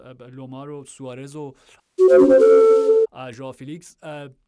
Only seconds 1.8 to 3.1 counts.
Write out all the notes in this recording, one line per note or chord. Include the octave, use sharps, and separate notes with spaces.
F#4
C5
C#4
C5
A4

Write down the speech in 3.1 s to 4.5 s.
ژا فلیکس